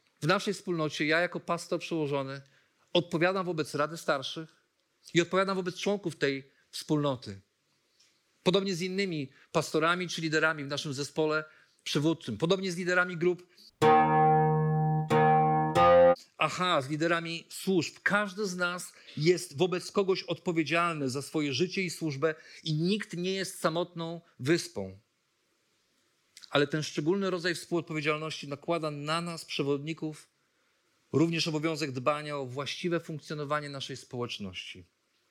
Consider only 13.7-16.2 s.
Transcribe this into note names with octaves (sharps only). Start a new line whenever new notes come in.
D#2 D#3
D#2 D#3
F2 F3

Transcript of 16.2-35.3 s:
aha, z liderami służb. Każdy z nas jest wobec kogoś odpowiedzialny za swoje życie i służbę i nikt nie jest samotną wyspą. Ale ten szczególny rodzaj współodpowiedzialności nakłada na nas, przewodników, również obowiązek dbania o właściwe funkcjonowanie naszej społeczności.